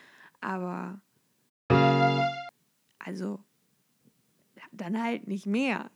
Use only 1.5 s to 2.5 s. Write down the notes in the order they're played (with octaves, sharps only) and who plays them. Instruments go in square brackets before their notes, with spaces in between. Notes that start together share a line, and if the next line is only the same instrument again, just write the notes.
[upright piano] C#3 F#3 A#3 [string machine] F5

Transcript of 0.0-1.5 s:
Aber